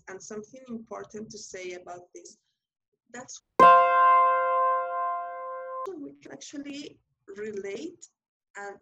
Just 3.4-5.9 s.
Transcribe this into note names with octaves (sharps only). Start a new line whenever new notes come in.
C5 F5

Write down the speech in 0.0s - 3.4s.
and something important to say about this, that's